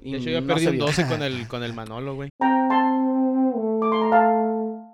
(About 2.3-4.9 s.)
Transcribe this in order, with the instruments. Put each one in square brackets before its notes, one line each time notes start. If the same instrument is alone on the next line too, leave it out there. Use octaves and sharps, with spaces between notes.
[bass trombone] C4 [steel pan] G5 A#5
[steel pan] A5 C6
[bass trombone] A3
[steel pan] D6
C6
A#5
F5 A5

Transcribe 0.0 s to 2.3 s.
Y De hecho, yo no perdí un vio. 12 con el, con el Manolo, güey.